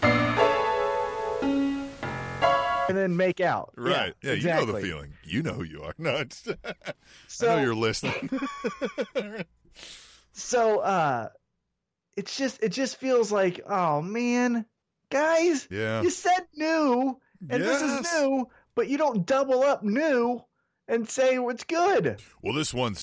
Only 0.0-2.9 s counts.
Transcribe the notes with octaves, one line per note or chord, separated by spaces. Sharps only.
A#1 B3 D4 D5 E6 C7
G#4 A4 B4 C#5 E5 A5
C#4
F1
C#5 E5 F5 B5 C#6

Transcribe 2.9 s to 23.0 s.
And then make out. Right. Yeah, exactly. you know the feeling. You know who you are. No, it's, I So, know you're listening. so uh it's just it just feels like oh man guys Yeah. you said new and this is new but you don't double up new and say what's good well, this one's